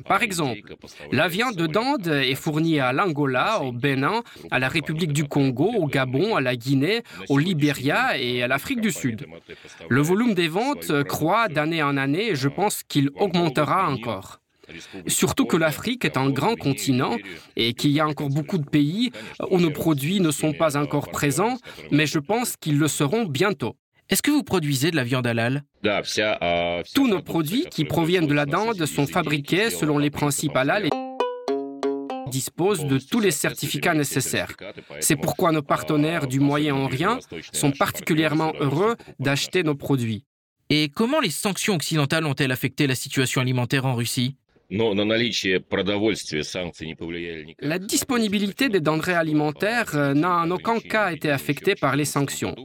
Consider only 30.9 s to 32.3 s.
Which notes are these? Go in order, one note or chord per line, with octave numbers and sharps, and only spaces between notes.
C4
B4
C#3
C#3
C4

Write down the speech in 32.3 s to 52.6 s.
disposent de tous les certificats nécessaires. C'est pourquoi nos partenaires du Moyen-Orient sont particulièrement heureux d'acheter nos produits. Et comment les sanctions occidentales ont-elles affecté la situation alimentaire en Russie? La disponibilité des denrées alimentaires euh, n'a en aucun cas été affectée par les sanctions.